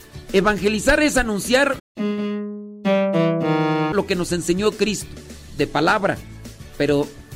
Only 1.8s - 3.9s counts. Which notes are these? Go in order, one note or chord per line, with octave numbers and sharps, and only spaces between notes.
G#3
G3
E3
D#3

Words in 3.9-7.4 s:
lo que nos enseñó Cristo de palabra, pero